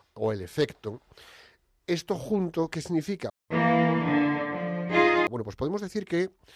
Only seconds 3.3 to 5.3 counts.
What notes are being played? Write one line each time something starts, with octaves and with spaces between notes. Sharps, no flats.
E3 A#3
D3
F3
D#4 F4 G#4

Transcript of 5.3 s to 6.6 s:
Bueno, pues podemos decir que